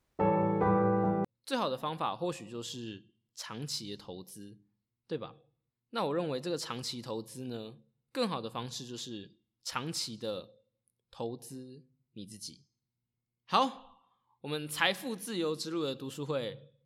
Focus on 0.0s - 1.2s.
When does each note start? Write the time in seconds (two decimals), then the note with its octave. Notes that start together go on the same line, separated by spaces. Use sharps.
0.19 A2 E3 G3 A4 C#5
0.61 A2 G3 G4 B4
1.04 E3 G3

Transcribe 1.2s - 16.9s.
最好的方法或许就是长期的投资，对吧？那我认为这个长期投资呢，更好的方式就是长期的投资你自己。好，我们财富自由之路的读书会。